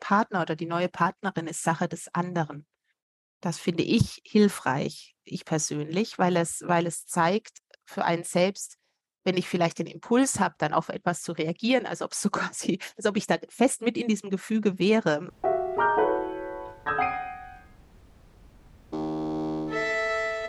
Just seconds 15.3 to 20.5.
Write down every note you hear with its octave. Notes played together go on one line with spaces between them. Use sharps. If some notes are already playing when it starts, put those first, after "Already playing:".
F#4 G4 E5 F5
G#4 D#5 A#5 D6 F6 G6
E4 F#4 A4 B4 C#5
D#6 E6 G6 G#6 A#6
F#5 G5 D#6 C7 D7 D#7
D#2
A4 E5